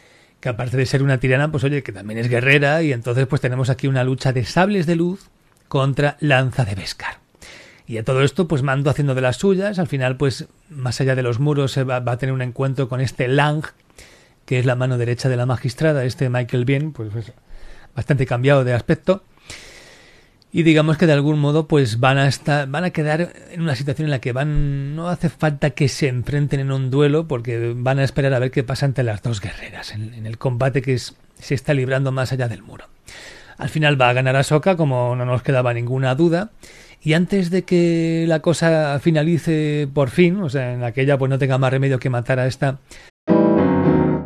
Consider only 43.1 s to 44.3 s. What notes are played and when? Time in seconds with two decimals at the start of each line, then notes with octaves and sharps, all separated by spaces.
43.27 A2 E3 G3 D#4
43.56 G1 F#2 F#3 C4
43.83 E1 D#2 D#3 F#3 C4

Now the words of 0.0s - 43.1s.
que aparte de ser una tirana, pues oye, que también es guerrera, y entonces pues tenemos aquí una lucha de sables de luz contra Lanza de Beskar. Y a todo esto, pues Mando haciendo de las suyas. Al final, pues más allá de los muros, se va, a tener un encuentro con este Lang, que es la mano derecha de la magistrada, este Michael Bien, pues, pues bastante cambiado de aspecto. Y digamos que de algún modo, pues van a estar, van a quedar en una situación en la que van, no hace falta que se enfrenten en un duelo, porque van a esperar a ver qué pasa entre las dos guerreras, en, el combate que se está librando más allá del muro. Al final va a ganar a Soka, como no nos quedaba ninguna duda. Y antes de que la cosa finalice por fin, o sea, en aquella pues no tenga más remedio que matar a esta